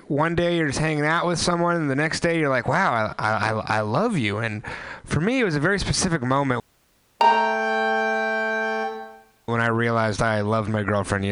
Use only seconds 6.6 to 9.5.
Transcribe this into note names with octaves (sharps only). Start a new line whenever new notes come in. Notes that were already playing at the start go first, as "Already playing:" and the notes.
A3 G5 A#5